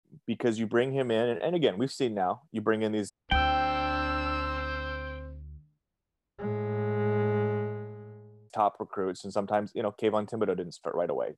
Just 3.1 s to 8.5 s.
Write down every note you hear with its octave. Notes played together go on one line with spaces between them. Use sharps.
D2 C4 D4 C5 G5 E6
A2 G#3